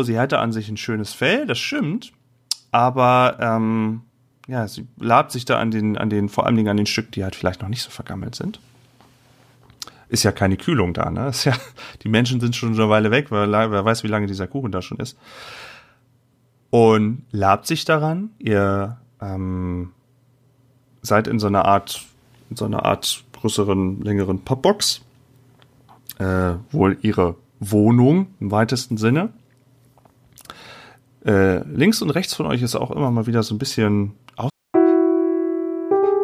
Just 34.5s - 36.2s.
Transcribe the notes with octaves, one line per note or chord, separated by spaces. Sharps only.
E4 F#4
G4
G#4